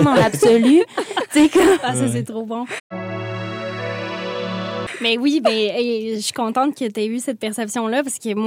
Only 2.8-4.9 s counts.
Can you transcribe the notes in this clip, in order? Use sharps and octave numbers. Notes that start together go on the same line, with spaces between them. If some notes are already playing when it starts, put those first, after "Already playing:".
A2 F#3 C#5 E5
C#5 E5
B4 D5